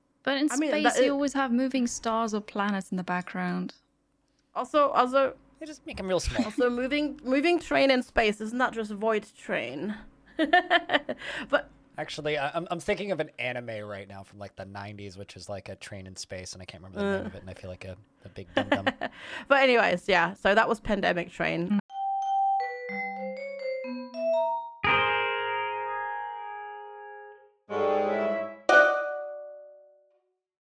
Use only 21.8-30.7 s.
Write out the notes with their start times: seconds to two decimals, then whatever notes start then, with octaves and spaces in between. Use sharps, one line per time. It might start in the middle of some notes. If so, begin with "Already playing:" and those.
21.90 G5
22.22 G5
22.60 B4
22.89 G3
23.16 C5
23.37 C#5
23.59 C5
23.84 B3
24.14 E5
24.33 A#5
24.84 G#4 A#4 C5
27.70 G#2 G3 G#3 G4 A4 C#5
28.06 E4 C#5 E5
28.69 F#4 D5 D#5 F#5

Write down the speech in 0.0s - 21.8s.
But in I mean, space, that- you always have moving stars or planets in the background. Also, also, They just make them real small. also, moving moving train in space is not just void train. but Actually, I- I'm, I'm thinking of an anime right now from like the 90s, which is like a train in space, and I can't remember the name of it, and I feel like a, a big dum dum. but anyways, yeah. So that was Pandemic Train.